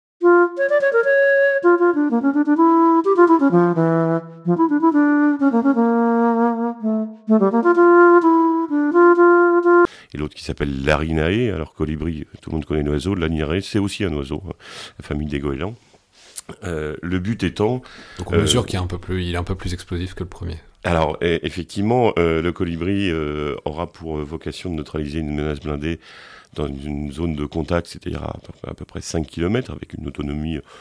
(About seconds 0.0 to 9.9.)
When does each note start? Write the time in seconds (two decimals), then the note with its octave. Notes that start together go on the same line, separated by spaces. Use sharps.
0.22 F4
0.58 C#5
0.69 D5
0.81 C#5
0.93 A#4
1.04 C#5
1.63 F4
1.79 F4
1.95 D4
2.11 A#3
2.22 C#4
2.34 D4
2.46 D4
2.57 E4
3.05 G4
3.16 F4
3.28 E4
3.40 C#4
3.51 F3
3.75 E3
4.46 F3
4.58 E4
4.70 D4
4.81 E4
4.93 D4
5.40 C#4
5.52 A#3
5.63 C#4
5.75 A#3
6.81 A3
7.28 A3
7.40 G3
7.52 A#3
7.64 F4
7.76 F4
8.22 E4
8.69 D4
8.93 F4
9.16 F4
9.64 F4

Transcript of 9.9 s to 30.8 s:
et l'autre qui s'appelle l'arinae. Colibri, tout le monde connaît l'oiseau, l'arinae c'est aussi un oiseau, hein, la famille des goélands. Euh, le but étant. Donc on mesure euh, qu'il est un peu plus, il est un peu plus explosif que le premier. Alors effectivement, euh, le colibri aura pour vocation de neutraliser une menace blindée dans une zone de contact, c'est-à-dire à, peu près 5 km, avec une autonomie